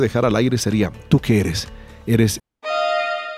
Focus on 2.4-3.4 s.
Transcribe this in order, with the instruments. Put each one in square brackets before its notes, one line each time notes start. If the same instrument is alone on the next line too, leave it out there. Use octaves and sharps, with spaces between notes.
[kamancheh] D#5 F5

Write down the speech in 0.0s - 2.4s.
dejar al aire sería, ¿tú qué eres? ¿Eres